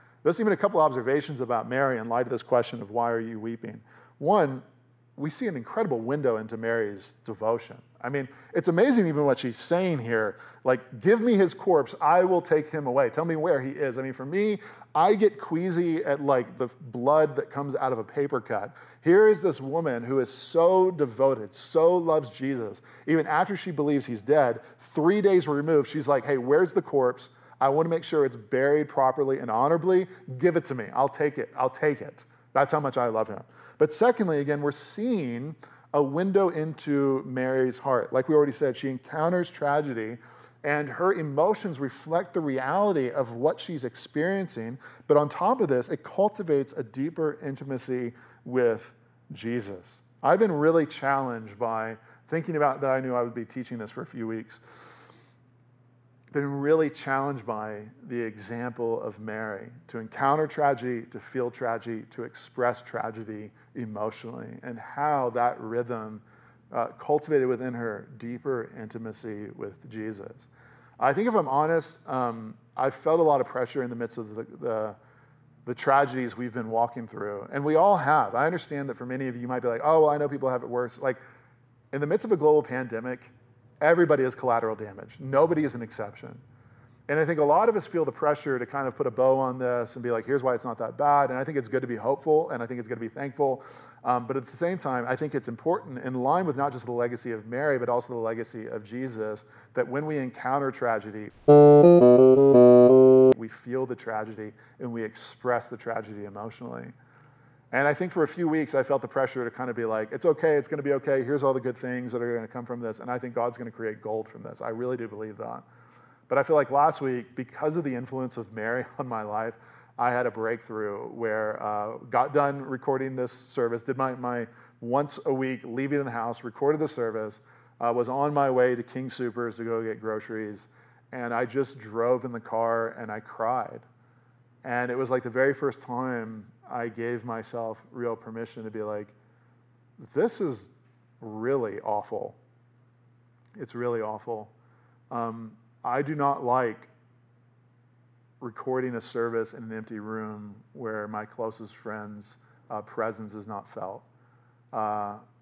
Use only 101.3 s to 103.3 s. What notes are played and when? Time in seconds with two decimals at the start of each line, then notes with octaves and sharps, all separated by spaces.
101.48 D3
101.83 F3
102.01 B2
102.18 C3
102.36 C#3
102.53 B2
102.89 C3